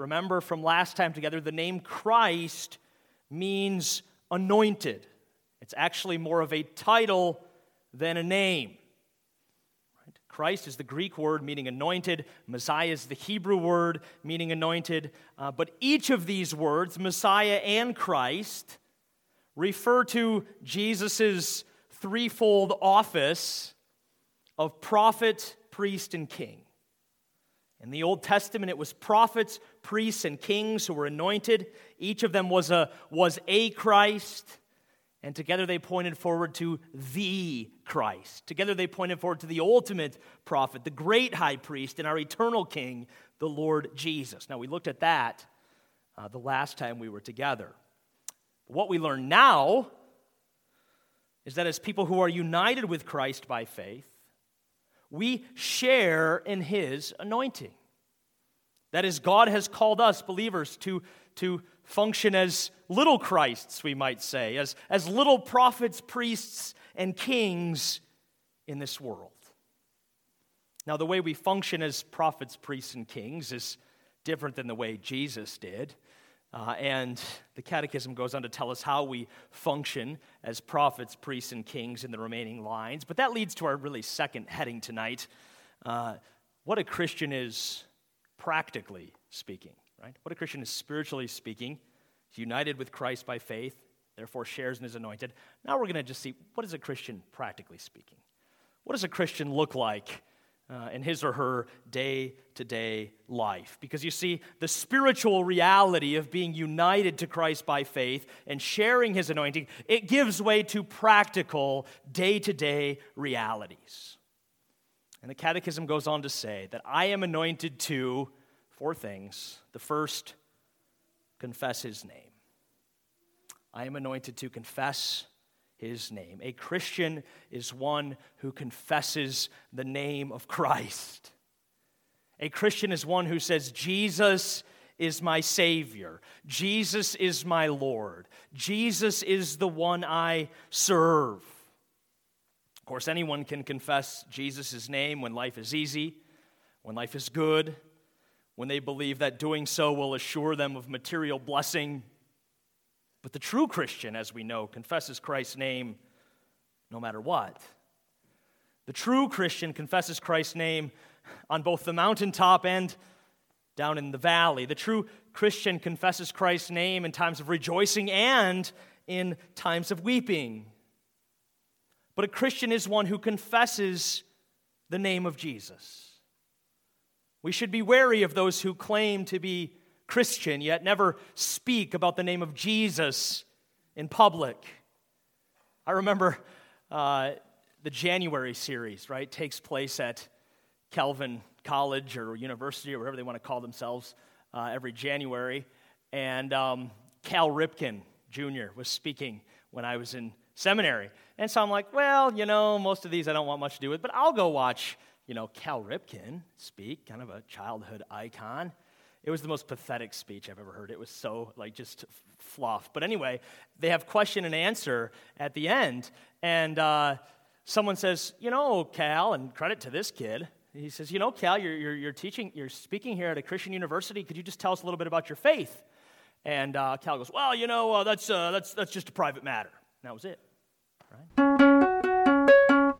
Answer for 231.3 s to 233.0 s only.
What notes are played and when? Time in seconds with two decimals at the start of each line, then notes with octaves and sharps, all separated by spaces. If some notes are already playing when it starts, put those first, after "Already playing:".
231.38 C#4
231.59 C#4
231.81 F#4
232.04 F#4
232.26 C#4
232.48 C#5
232.69 C#4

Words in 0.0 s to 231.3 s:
remember from last time together the name Christ means anointed. It's actually more of a title than a name. Christ is the Greek word meaning anointed, Messiah is the Hebrew word meaning anointed. Uh, but each of these words, Messiah and Christ, refer to Jesus' threefold office of prophet, priest, and king. In the Old Testament, it was prophets, priests, and kings who were anointed. Each of them was a, was a Christ, and together they pointed forward to the Christ. Together they pointed forward to the ultimate prophet, the great high priest, and our eternal king, the Lord Jesus. Now, we looked at that uh, the last time we were together. What we learn now is that as people who are united with Christ by faith, we share in his anointing. That is, God has called us, believers, to, to function as little Christs, we might say, as, as little prophets, priests, and kings in this world. Now, the way we function as prophets, priests, and kings is different than the way Jesus did. Uh, and the Catechism goes on to tell us how we function as prophets, priests, and kings in the remaining lines. But that leads to our really second heading tonight uh, what a Christian is practically speaking, right? What a Christian is spiritually speaking. United with Christ by faith, therefore shares in his anointed. Now we're going to just see what is a Christian practically speaking? What does a Christian look like uh, in his or her day to day life. Because you see, the spiritual reality of being united to Christ by faith and sharing his anointing, it gives way to practical day to day realities. And the Catechism goes on to say that I am anointed to four things. The first, confess his name. I am anointed to confess his name. A Christian is one who confesses the name of Christ. A Christian is one who says, Jesus is my Savior. Jesus is my Lord. Jesus is the one I serve. Of course, anyone can confess Jesus' name when life is easy, when life is good, when they believe that doing so will assure them of material blessing but the true Christian, as we know, confesses Christ's name no matter what. The true Christian confesses Christ's name on both the mountaintop and down in the valley. The true Christian confesses Christ's name in times of rejoicing and in times of weeping. But a Christian is one who confesses the name of Jesus. We should be wary of those who claim to be Christian, yet never speak about the name of Jesus in public. I remember uh, the January series, right, takes place at Calvin College or University or whatever they want to call themselves uh, every January. And um, Cal Ripken Jr. was speaking when I was in seminary. And so I'm like, well, you know, most of these I don't want much to do with, but I'll go watch, you know, Cal Ripken speak, kind of a childhood icon. It was the most pathetic speech I've ever heard. It was so, like, just fluff. But anyway, they have question and answer at the end. And uh, someone says, You know, Cal, and credit to this kid, he says, You know, Cal, you're, you're, you're teaching, you're speaking here at a Christian university. Could you just tell us a little bit about your faith? And uh, Cal goes, Well, you know, uh, that's, uh, that's, that's just a private matter. And that was it.